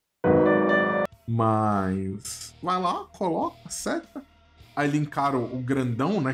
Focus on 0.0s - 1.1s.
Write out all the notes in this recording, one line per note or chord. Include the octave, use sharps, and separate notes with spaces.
G#1 G#2 D#3 F#3 B4
D5
D5